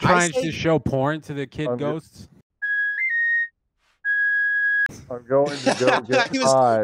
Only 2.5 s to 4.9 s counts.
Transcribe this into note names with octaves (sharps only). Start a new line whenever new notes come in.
G#6
C7
A#6
G#6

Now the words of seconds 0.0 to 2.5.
Trying say- to show porn to the kid I'm- ghosts?